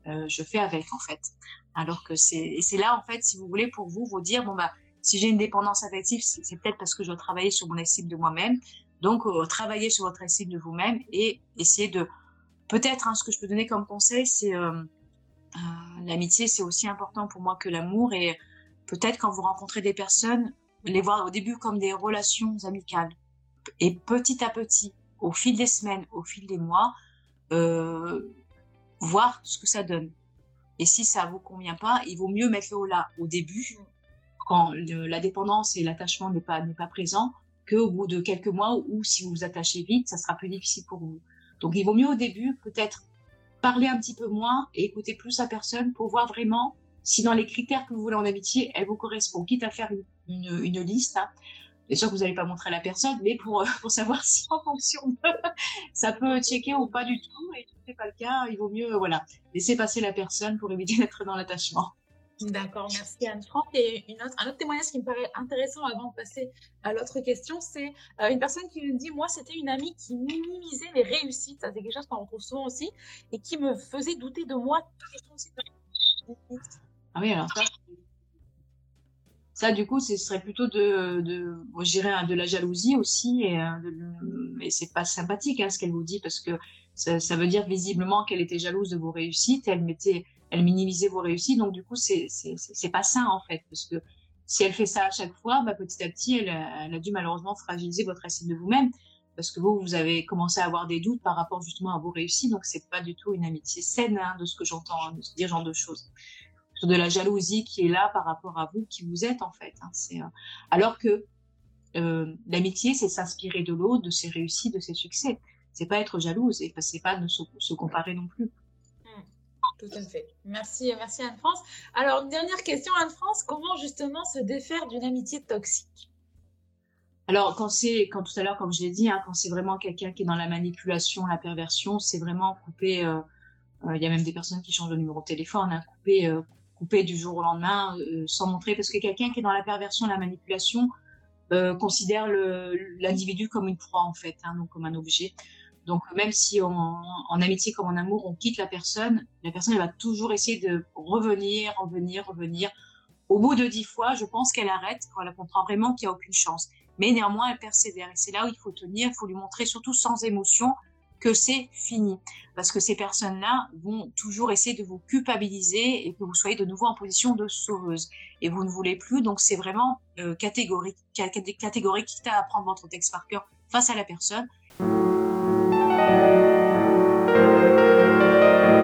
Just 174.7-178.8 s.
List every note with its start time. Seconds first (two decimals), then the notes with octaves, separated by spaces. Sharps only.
174.80 A2 F#3
175.43 A2 F#3
175.72 A5
175.81 G5
175.90 F#5
175.98 D#5
176.07 A2 F#3 D5
176.71 A2 F#3
177.28 A#4
177.35 A2 F#3 C5
177.57 C5
177.78 A#4
177.99 A2 F#3 C5
178.21 D5
178.42 D#5
178.63 A2 F#3